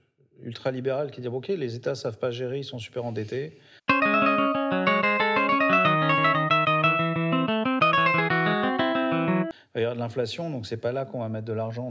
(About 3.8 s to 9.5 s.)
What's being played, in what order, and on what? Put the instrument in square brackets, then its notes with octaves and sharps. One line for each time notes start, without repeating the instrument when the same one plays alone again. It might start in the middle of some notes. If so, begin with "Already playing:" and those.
[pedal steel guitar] C#4 C5
G#3 D#5
E5
C#4 D#5
C#4
C#4
F#3
G#3 C#5
G#3 C5
G#3 A4
C#4 C5
C#4 C#5
D#5
F#3 E5
D#3 D#5
C#4
C#5
D#3
E5
D#3 D#5
D#3 E5
D#3 D#5
E3 E5
E3
E3
C4
A3
C4
E3 D#5
E3 C#5
C5
E3 G#4
E3 F#4
G#3
C4
C4 E4
C4
E3
F#3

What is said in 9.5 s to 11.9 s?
il va y avoir de l'inflation, donc c'est pas là qu'on va mettre de l'argent.